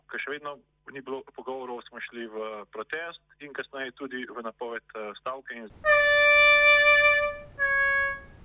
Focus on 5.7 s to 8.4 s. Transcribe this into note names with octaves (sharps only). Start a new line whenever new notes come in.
D5
C#5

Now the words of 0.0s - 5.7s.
Ker še vedno ni bilo pogovorov, smo šli v protest in kasneje tudi v napoved uh, stavke in